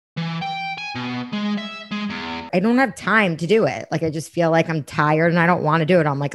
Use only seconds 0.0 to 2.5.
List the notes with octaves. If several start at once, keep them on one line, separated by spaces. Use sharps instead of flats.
E3
G5
G#5
B2
G#3
E5
G#3
E2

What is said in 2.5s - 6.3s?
I don't have time to do it. Like I just feel like I'm tired and I don't want to do it. I'm like,